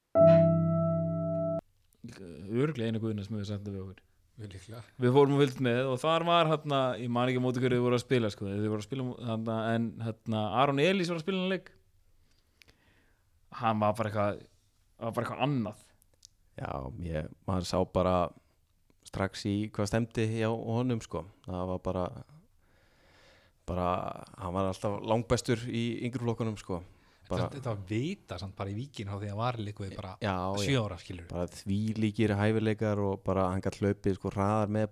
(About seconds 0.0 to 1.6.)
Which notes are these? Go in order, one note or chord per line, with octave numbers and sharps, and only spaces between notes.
G2 E3 E5